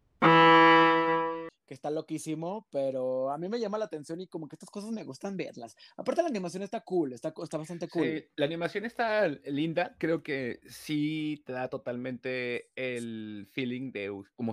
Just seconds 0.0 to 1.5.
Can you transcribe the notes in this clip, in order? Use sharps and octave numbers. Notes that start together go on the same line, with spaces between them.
E3